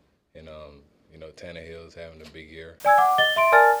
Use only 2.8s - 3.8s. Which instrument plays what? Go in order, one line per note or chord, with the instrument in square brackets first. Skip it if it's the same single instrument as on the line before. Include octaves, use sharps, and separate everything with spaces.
[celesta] D5 G#5 E6 G#6
F#5 D6
D#5 A6 G7
E5 C6 D7
A#4 D5 G#5 A5 F6 A6